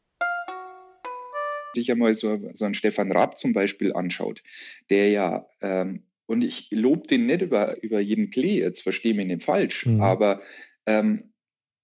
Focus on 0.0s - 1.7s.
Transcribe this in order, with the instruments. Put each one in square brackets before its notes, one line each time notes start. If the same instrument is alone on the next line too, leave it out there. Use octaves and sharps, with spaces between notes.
[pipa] F5
F#4
B4
[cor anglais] D5